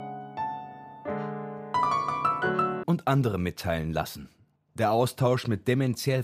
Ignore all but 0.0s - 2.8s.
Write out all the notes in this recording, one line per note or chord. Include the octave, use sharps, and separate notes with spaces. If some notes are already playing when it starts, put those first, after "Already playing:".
Already playing: C#3 G#3 D4 F#5
A5
D3 G#3 D4
B5
D6
C#6
D6
E6
D3 F#3 A3 F#6
E6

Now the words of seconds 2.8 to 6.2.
und andere mitteilen lassen. Der Austausch mit dementiell